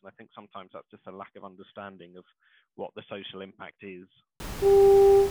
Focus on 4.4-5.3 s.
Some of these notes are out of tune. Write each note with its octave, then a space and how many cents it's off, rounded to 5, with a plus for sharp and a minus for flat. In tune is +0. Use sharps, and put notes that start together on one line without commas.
G4 +15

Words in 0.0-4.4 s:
And I think sometimes that's just a lack of understanding of what the social impact is